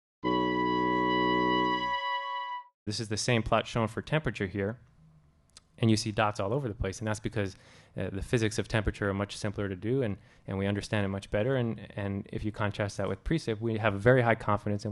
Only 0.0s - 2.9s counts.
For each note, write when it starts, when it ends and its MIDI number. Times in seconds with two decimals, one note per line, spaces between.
0.24 1.92 35
0.24 2.63 73
0.24 2.63 83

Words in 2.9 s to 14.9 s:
This is the same plot shown for temperature here and you see dots all over the place. And that's because uh, the physics of temperature are much simpler to do, and, and we understand it much better. And, and if you contrast that with precip, we have a very high confidence in